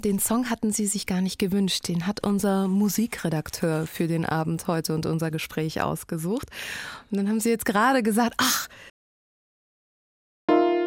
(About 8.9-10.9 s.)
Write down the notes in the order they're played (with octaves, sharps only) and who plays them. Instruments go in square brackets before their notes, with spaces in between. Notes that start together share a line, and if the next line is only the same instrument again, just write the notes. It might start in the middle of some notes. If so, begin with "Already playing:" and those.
[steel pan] D#4 A#4 E5 [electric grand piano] F4